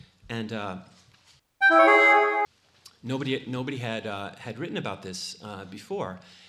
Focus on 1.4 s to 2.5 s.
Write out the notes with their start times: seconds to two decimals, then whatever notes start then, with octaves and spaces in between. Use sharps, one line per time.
1.61 G5
1.70 E4
1.78 C#5
1.87 G#4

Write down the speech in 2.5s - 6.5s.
nobody, nobody had, uh, had written about this uh, before.